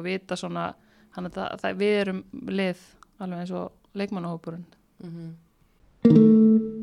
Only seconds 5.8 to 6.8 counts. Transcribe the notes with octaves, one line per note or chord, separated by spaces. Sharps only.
A#3
D#3
A3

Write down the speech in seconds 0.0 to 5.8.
og vita svona það, það, við erum lið alveg eins og leikmannahópurinn. Mm